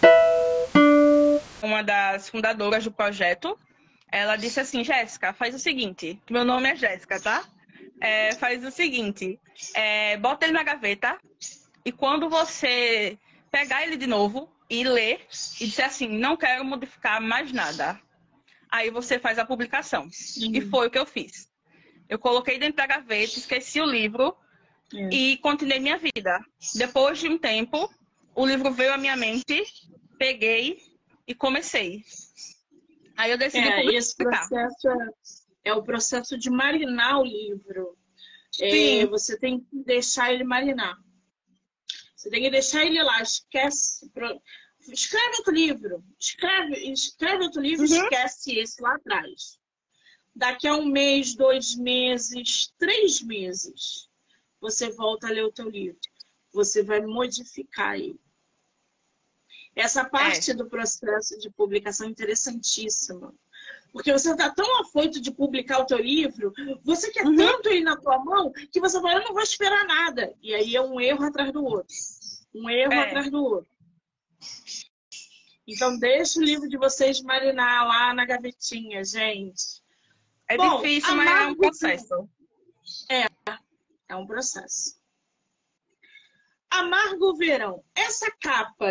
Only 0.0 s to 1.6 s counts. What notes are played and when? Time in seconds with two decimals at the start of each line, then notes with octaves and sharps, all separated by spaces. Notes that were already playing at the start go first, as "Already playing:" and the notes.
0.03 B4 E5
0.75 D4